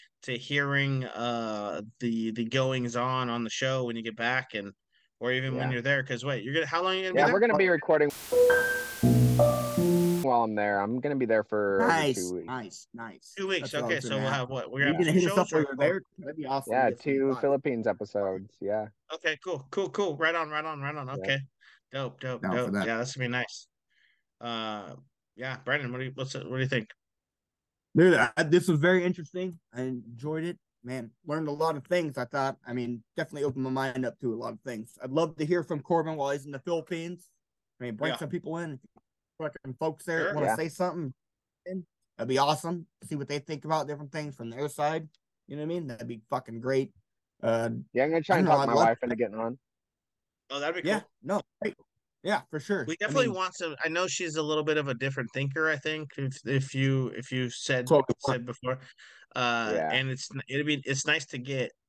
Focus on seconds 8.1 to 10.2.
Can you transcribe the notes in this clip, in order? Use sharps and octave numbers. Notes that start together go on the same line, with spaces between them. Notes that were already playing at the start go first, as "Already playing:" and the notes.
B4
G6
B1
D5
F3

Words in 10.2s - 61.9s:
while I'm there. I'm gonna be there for Nice, two weeks. nice, nice. Two weeks. That's Okay, so we'll have what? We're gonna gonna have hit us up shows while you're there. That'd be awesome. Yeah, two thoughts. Philippines episodes. Yeah. Okay, cool, cool, cool. Right on, right on, right on. Yeah. Okay, dope, dope, Down dope. that. Yeah, that's gonna be nice. Uh, yeah, Brandon, what do you what's it, what do you think? Dude, I, this was very interesting. I enjoyed it. Man, learned a lot of things. I thought, I mean, definitely opened my mind up to a lot of things. I'd love to hear from Corbin while he's in the Philippines. I mean, bring Yeah. some people in. Fucking folks there Sure. want to Yeah. say something. That'd be awesome. See what they think about different things from their side. You know what I mean? That'd be fucking great. Uh, Yeah, I'm gonna try and don't know, talk my I'd love- wife into getting on. Oh, that'd be cool. yeah, no, great. Yeah, for sure. We I definitely mean, want to. I know she's a little bit of a different thinker. I think if if you if you said said before, uh, Yeah. and it's it'd be it's nice to get